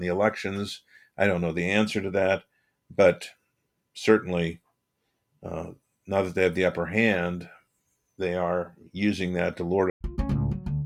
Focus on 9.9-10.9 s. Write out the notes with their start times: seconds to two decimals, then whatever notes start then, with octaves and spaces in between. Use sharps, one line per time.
10.04 F4
10.18 A3 C#4
10.29 C#2 A2
10.51 F#3
10.66 D2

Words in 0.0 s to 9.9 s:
in the elections. I don't know the answer to that, but certainly, uh, now that they have the upper hand, they are using that to lord